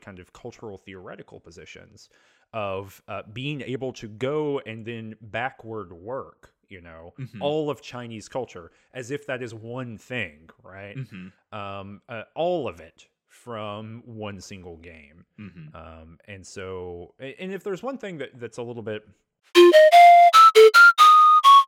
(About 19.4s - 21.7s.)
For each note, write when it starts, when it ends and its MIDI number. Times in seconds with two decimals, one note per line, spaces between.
19.56 19.72 65
19.73 19.88 75
19.92 20.28 77
20.33 20.48 88
20.55 20.67 69
20.74 20.89 89
20.98 21.38 87
21.44 21.58 85